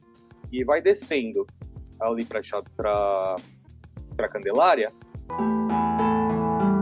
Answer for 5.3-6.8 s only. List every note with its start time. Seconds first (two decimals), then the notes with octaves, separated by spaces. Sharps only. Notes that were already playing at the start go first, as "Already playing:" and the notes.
Already playing: E2 B4 D5
5.38 A3 G4
5.69 E2
5.98 A2 A4
6.29 E3
6.60 G3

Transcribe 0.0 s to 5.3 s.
E vai descendo ali para para Candelária